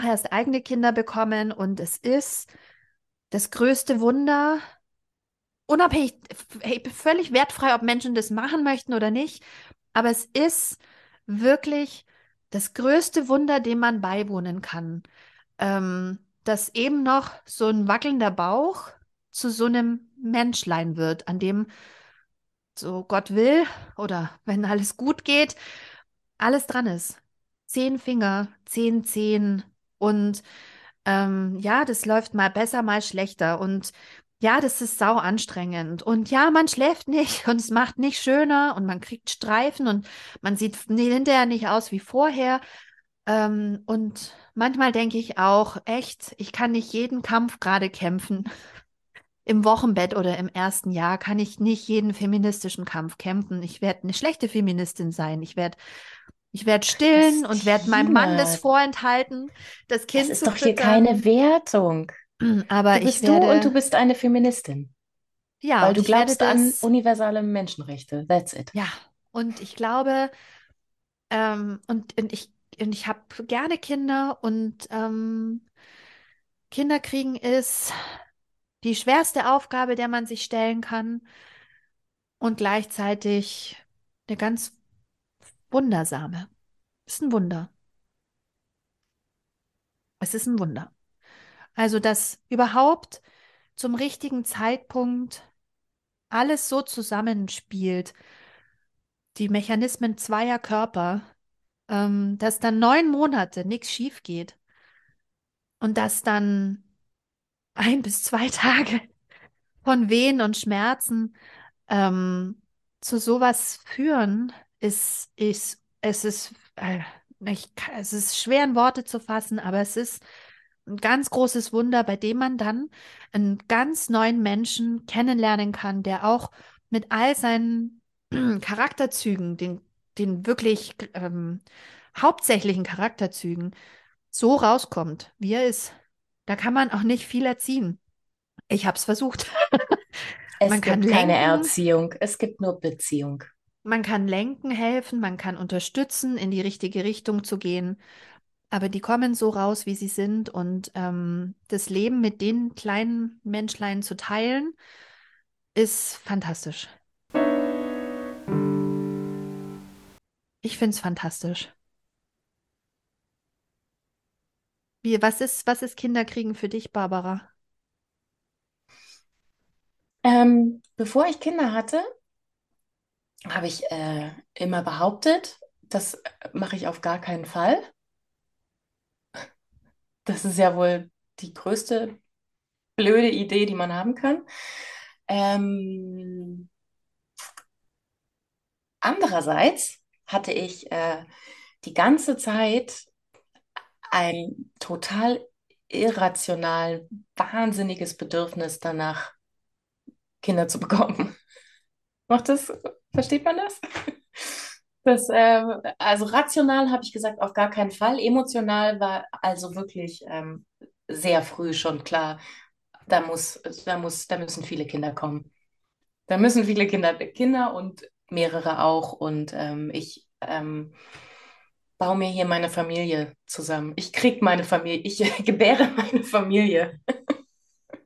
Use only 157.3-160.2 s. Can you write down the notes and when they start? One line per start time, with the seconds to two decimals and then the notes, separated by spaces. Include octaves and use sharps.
157.34 B3 D4 D#4 C#5 E5
158.48 D3 G3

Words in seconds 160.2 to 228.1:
Ich finde es fantastisch. Wie, was ist, was ist Kinderkriegen für dich, Barbara? Ähm, bevor ich Kinder hatte, habe ich äh, immer behauptet, das mache ich auf gar keinen Fall. Das ist ja wohl die größte blöde Idee, die man haben kann. Ähm, andererseits hatte ich äh, die ganze Zeit ein total irrational, wahnsinniges Bedürfnis danach, Kinder zu bekommen. Macht das, versteht man das? Das, äh, also rational habe ich gesagt, auf gar keinen Fall. Emotional war also wirklich ähm, sehr früh schon klar, da muss, da muss, da müssen viele Kinder kommen. Da müssen viele Kinder, Kinder und mehrere auch. Und ähm, ich ähm, baue mir hier meine Familie zusammen. Ich krieg meine Familie, ich gebäre meine Familie.